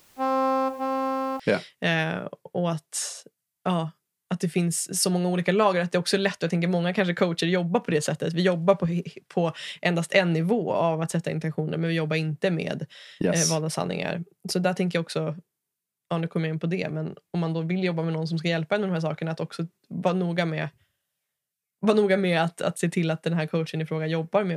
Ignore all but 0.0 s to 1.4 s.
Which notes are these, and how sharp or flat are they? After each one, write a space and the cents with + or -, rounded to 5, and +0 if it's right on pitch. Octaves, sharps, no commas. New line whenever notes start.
C4 +20
C4 +25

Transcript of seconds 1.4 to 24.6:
Yeah. Uh, och att ja, att det finns så många olika lager att det också är lätt. Jag tänker många kanske coacher jobbar på det sättet. Vi jobbar på, på endast en nivå av att sätta intentioner men vi jobbar inte med yes. eh, valda sanningar. Så där tänker jag också ja, nu kommer jag in på det, men om man då vill jobba med någon som ska hjälpa en med de här sakerna, att också vara noga med, vara noga med att, att se till att den här coachen i fråga jobbar med